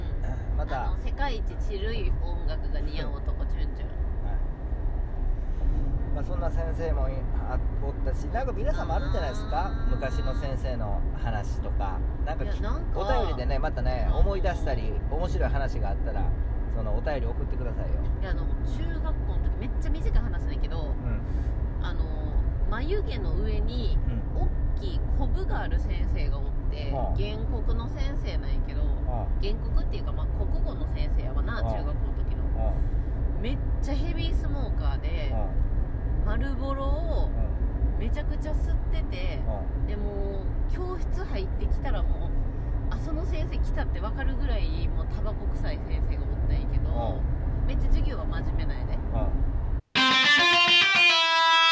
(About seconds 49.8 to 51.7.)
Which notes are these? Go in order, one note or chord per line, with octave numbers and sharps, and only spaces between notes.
C4
C4
D4
F4
F4
F4
G4
F4
E4